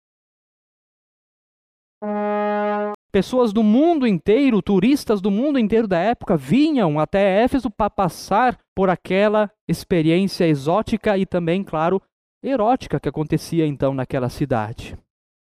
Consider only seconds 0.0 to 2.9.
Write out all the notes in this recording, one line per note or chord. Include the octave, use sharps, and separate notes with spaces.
G#3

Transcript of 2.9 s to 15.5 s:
Pessoas do mundo inteiro, turistas do mundo inteiro da época, vinham até Éfeso para passar por aquela experiência exótica e também, claro, erótica que acontecia então naquela cidade.